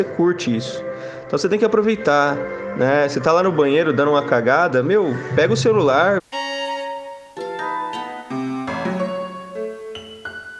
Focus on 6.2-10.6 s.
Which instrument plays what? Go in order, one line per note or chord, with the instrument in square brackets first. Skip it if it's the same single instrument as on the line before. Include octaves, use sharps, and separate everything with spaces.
[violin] C#4 A#5
[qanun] F3 F5 [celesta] G4 B4 [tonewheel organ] A5
[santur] D#4 B4 [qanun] F5 [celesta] G6 A#6
[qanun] B3 A4 D#5 [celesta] F7
[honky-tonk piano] C3
A1
F#3
C#5
A3
F#7
F#6